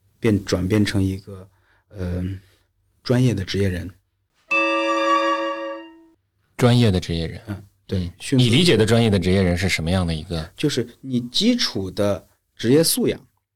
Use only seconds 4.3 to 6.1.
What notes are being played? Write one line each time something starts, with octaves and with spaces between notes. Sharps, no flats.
E4 C#5 A#5 D6 E7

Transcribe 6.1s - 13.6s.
专业的职业人，嗯，对你理解的专业的职业人是什么样的一个？就是你基础的职业素养